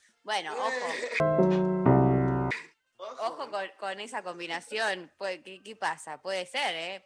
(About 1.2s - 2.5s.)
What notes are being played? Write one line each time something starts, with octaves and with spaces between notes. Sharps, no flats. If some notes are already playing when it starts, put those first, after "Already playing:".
Already playing: D#3 C5 E5
F#3
C2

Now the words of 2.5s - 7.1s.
Eh, Ojo con, con esa combinación. ¿qué, qué pasa? Puede ser, ¿eh?